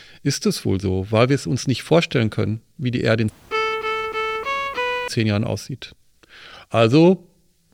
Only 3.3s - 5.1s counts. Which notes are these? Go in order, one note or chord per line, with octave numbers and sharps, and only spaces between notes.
A4
A4
A4
C#5
B4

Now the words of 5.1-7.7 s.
zehn Jahren aussieht. Also